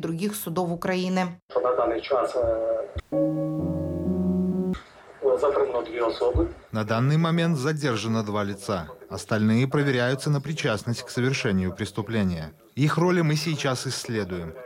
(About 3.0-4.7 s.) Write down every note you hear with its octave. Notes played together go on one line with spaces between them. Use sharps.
D#3 C#5
F2
F#3
F#3